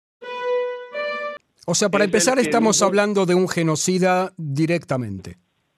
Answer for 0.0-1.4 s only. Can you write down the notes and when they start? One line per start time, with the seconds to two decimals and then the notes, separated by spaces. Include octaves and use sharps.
0.23 B4
0.94 D5